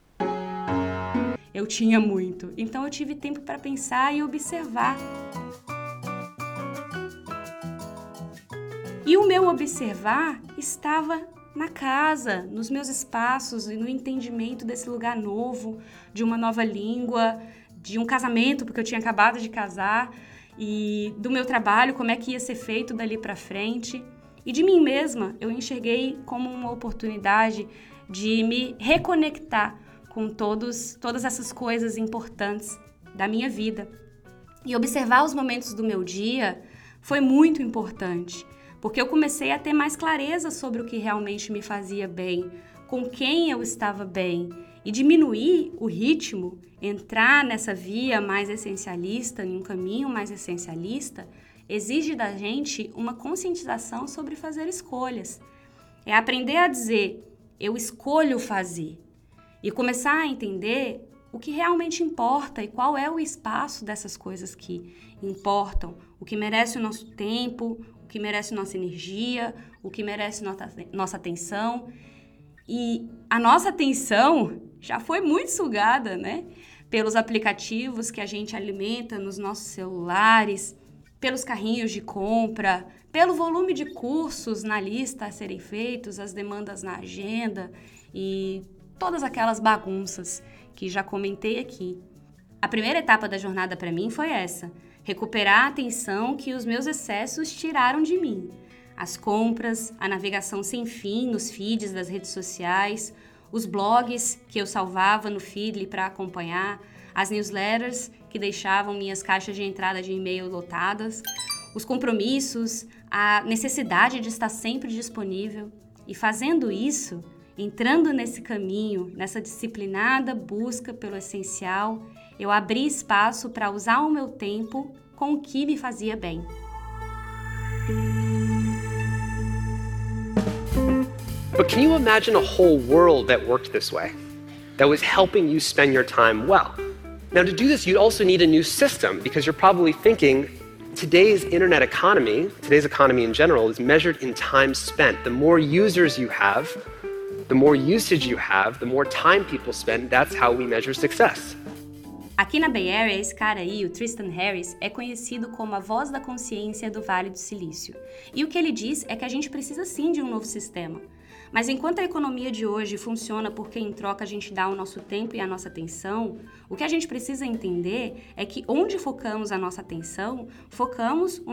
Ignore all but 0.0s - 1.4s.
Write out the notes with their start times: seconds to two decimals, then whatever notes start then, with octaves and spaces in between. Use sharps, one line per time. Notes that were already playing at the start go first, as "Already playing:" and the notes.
0.20 F#3 G#4
0.68 F#2
1.14 B3